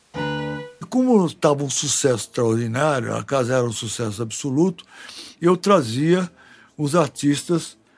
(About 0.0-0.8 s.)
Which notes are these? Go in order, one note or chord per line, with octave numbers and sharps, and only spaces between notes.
D2 D4 B4 A#5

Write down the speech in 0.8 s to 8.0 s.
como estava um sucesso extraordinário, a casa era um sucesso absoluto, eu trazia os artistas